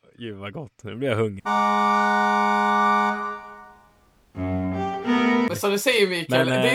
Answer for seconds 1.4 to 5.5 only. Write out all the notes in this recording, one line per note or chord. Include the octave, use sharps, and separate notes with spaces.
G#3 F#5 A#5 D6
F#2
G4
A3 B3 A#4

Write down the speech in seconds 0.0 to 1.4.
Gud vad gott, nu blir jag hungrig.